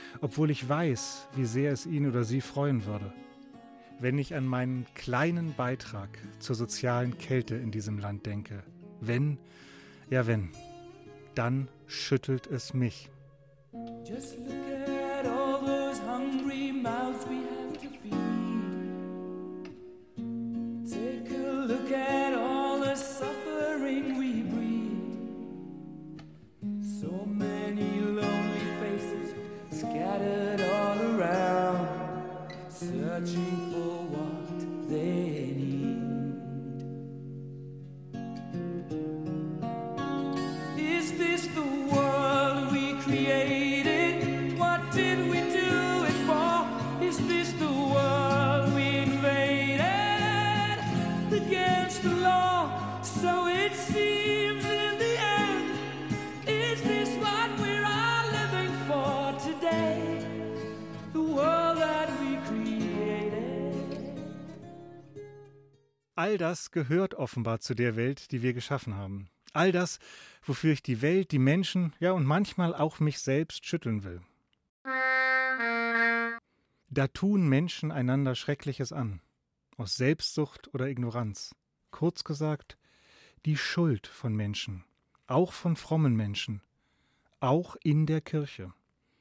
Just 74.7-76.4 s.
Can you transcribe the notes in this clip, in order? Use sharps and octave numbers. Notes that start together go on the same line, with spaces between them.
C4
A#3
A#3